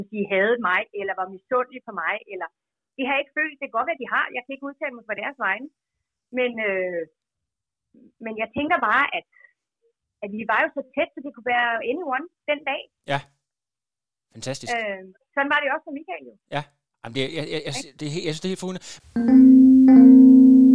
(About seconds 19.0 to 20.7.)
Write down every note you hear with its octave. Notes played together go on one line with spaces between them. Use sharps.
A#3
C4
C4
A#3